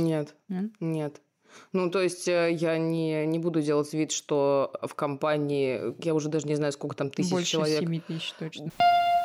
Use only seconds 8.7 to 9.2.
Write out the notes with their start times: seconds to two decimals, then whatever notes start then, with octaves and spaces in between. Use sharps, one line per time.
8.80 F5